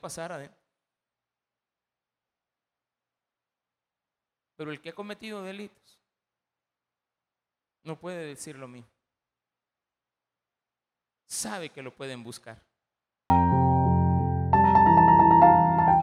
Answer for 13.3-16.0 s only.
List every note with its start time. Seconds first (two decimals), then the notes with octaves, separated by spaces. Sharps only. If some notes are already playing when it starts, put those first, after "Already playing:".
Already playing: F2 G5 A#5
13.51 C3
13.85 F2
14.19 F2
14.53 G3 A5
14.64 A#5
14.75 A5
14.86 E3 A#5
14.97 A5
15.08 A#5
15.19 E3 A5
15.31 A#5
15.42 F5 A5
15.54 E3
15.78 A5
15.88 G5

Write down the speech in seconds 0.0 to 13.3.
pasar adentro. Pero el que ha cometido delitos no puede decir lo mismo. Sabe que lo pueden buscar.